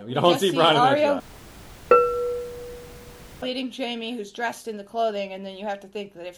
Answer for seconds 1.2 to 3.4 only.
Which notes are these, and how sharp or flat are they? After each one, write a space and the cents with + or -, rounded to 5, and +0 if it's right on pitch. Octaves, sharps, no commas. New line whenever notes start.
B4 -30